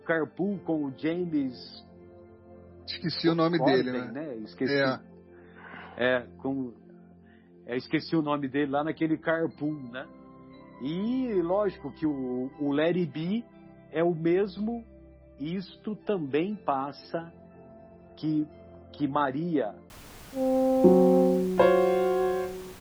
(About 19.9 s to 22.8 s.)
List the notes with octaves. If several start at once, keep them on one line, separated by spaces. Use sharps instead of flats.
C4
F#3
F4 F#4 C5 C#5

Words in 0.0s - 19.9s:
carpool com o James Esqueci o nome dele, né? né? Esqueci. É. é, com é, esqueci o nome dele lá naquele carpool, né? E lógico que o, o Larry B é o mesmo, isto também passa que, que Maria,